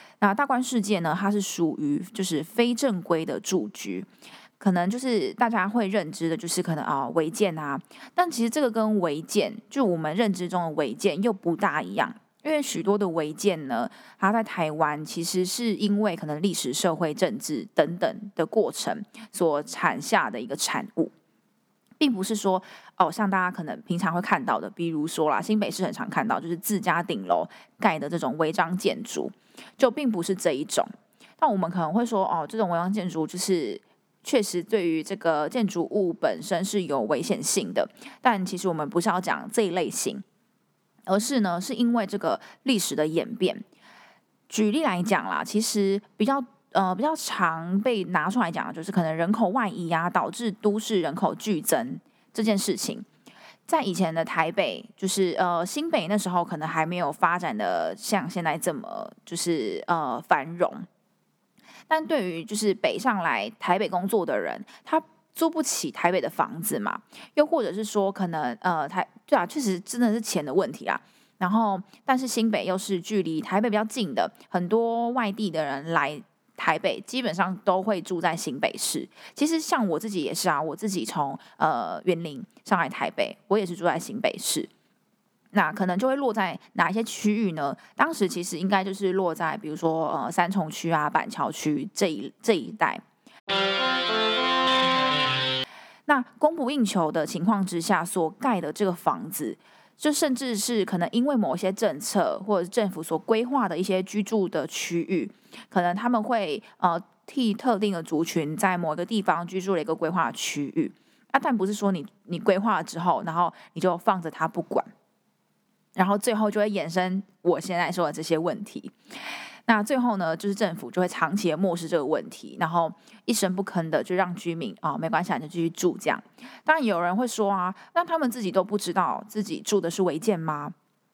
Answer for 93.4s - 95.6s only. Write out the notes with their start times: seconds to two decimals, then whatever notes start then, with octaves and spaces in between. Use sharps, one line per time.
93.49 F3 G3
93.79 C4
94.09 A3
94.38 C4
94.67 G3
94.82 F3
94.96 D3
95.11 D3
95.25 C3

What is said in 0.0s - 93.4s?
那大关事件呢，它是属于就是非正规的住居。可能就是大家会认知的，就是可能啊违建啊，但其实这个跟违建，就我们认知中的违建又不大一样，因为许多的违建呢，它在台湾其实是因为可能历史、社会、政治等等的过程所产下的一个产物，并不是说哦像大家可能平常会看到的，比如说啦，新北市很常看到就是自家顶楼盖的这种违章建筑，就并不是这一种，但我们可能会说哦，这种违章建筑就是。确实，对于这个建筑物本身是有危险性的，但其实我们不是要讲这一类型，而是呢，是因为这个历史的演变。举例来讲啦，其实比较呃比较常被拿出来讲的，就是可能人口外移啊，导致都市人口剧增这件事情。在以前的台北，就是呃新北那时候，可能还没有发展的像现在这么就是呃繁荣。但对于就是北上来台北工作的人，他租不起台北的房子嘛？又或者是说，可能呃台对啊，确实真的是钱的问题啦。然后，但是新北又是距离台北比较近的，很多外地的人来台北，基本上都会住在新北市。其实像我自己也是啊，我自己从呃园林上来台北，我也是住在新北市。那可能就会落在哪一些区域呢？当时其实应该就是落在，比如说呃三重区啊、板桥区这一这一带。